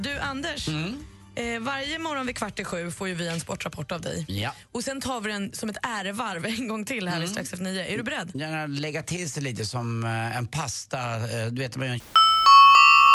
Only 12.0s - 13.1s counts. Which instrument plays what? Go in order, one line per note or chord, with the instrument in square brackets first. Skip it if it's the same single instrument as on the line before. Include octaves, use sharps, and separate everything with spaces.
[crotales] E6
C#6
D6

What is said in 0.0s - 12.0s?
Du, Anders. Mm. Eh, varje morgon vid kvart i sju får ju vi en sportrapport av dig. Ja. Och Sen tar vi den som ett ärevarv en gång till här vid strax efter nio. Är du beredd? Gärna lägga till sig lite som eh, en pasta, eh, du vet man gör en